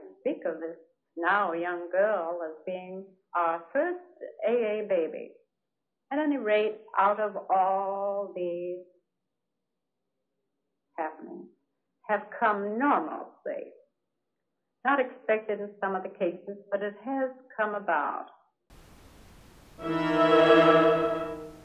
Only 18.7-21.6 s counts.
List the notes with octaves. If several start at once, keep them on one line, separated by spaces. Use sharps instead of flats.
D#3 E3 A#4 E5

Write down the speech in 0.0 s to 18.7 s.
speak of this now young girl as being our first AA baby. At any rate, out of all these happenings have come normalcy. Not expected in some of the cases, but it has come about.